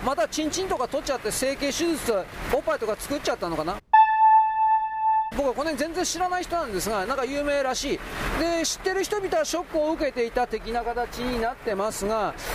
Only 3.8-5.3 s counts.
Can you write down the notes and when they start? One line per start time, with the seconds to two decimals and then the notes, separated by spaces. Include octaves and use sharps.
3.93 A5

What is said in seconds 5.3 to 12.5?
僕はこの辺全然知らない人なんですがなんか有名らしい。で知ってる人々はショックを受けていた的な形になってますが